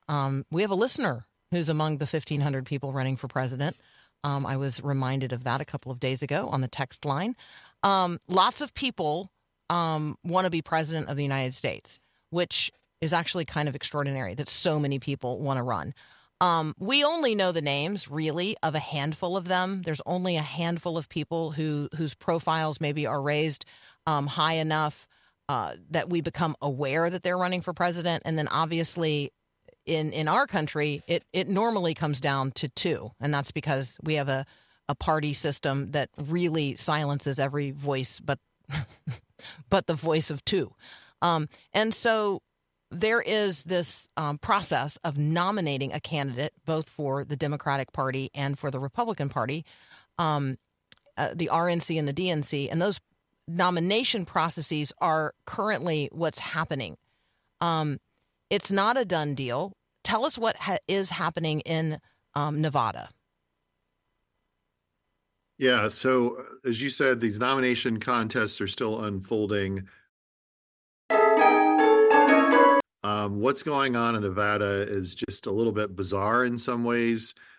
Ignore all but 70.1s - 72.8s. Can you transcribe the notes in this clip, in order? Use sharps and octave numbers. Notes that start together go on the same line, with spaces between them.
G#4 A4 E5
D#4 G#4 G5
A4 C#5
D4 C#5 A5
C#4 E4 C#5 D#5
D4 B4 C#5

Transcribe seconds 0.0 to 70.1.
Um, we have a listener who's among the 1,500 people running for president. Um, I was reminded of that a couple of days ago on the text line. Um, lots of people um, want to be president of the United States, which is actually kind of extraordinary that so many people want to run. Um, we only know the names, really, of a handful of them. There's only a handful of people who whose profiles maybe are raised um, high enough uh, that we become aware that they're running for president. And then, obviously, in in our country, it it normally comes down to two, and that's because we have a a party system that really silences every voice, but but the voice of two. Um, and so there is this um, process of nominating a candidate both for the Democratic Party and for the Republican Party, um, uh, the RNC and the DNC, and those nomination processes are currently what's happening. Um, it's not a done deal. Tell us what ha- is happening in um, Nevada. Yeah, so as you said, these nomination contests are still unfolding.